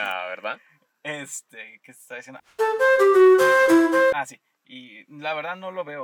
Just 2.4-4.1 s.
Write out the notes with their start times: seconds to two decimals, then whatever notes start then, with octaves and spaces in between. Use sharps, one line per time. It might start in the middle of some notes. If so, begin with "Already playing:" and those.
2.59 A4
2.79 C5
3.00 G4
3.14 F#4
3.39 C5
3.69 E4
3.92 C5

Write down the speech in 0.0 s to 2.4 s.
Ah, ¿verdad? Este, ¿qué se está diciendo?